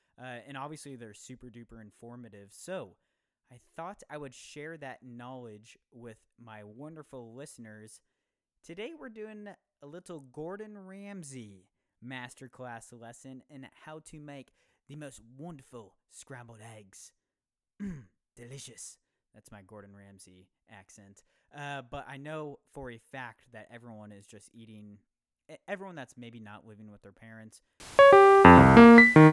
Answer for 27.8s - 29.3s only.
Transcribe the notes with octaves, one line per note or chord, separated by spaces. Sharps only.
C#5
G4
F2
C2
A#3
B6
D#3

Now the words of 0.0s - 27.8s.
uh, and obviously they're super duper informative. So I thought I would share that knowledge with my wonderful listeners. Today we're doing a little Gordon Ramsay masterclass lesson in how to make the most wonderful scrambled eggs. Mm, delicious. That's my Gordon Ramsay accent. Uh, but I know for a fact that everyone is just eating, everyone that's maybe not living with their parents,